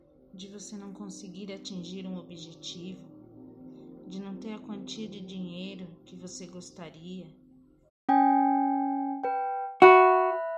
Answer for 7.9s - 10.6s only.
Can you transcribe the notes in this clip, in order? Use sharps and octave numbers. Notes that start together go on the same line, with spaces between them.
C#4 G5 G#5
B4 G5
F#4 E5 B5 F#6